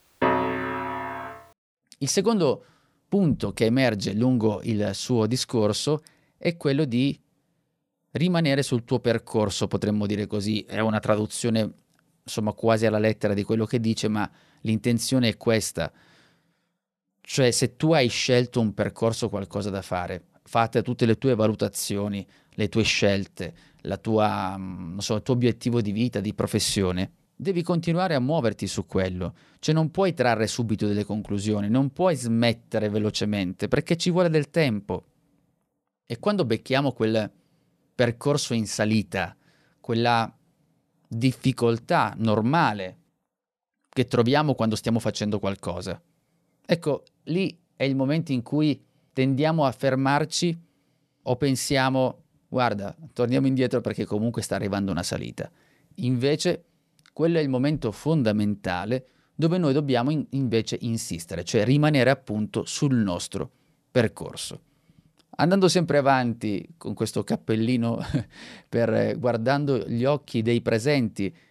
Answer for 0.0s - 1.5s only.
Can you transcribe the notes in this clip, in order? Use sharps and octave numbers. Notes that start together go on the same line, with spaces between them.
B1 F2 F#3 D#5